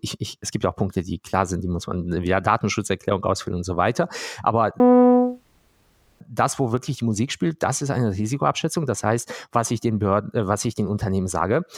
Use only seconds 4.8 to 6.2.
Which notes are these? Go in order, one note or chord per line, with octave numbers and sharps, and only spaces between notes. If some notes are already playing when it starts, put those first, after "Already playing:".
Already playing: B3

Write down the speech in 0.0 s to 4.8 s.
ich, ich, es gibt auch Punkte, die klar sind, die muss man via Datenschutzerklärung ausfüllen und so weiter. Aber